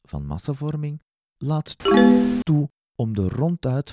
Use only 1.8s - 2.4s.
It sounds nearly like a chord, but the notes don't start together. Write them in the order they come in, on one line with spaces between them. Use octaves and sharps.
G4 E4 G#3 B3 B4